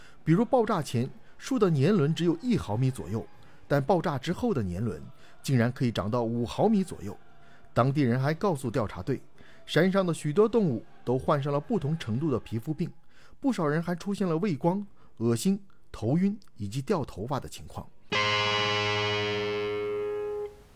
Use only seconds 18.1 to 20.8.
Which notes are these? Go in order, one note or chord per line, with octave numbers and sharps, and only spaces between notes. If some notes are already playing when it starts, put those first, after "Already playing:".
G#4 C5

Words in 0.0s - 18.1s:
比如，爆炸前树的年轮只有一毫米左右，但爆炸之后的年轮竟然可以长到五毫米左右。当地人还告诉调查队。山上的许多动物都患上了不同程度的皮肤病，不少人还出现了畏光、恶心、头晕以及掉头发的情况。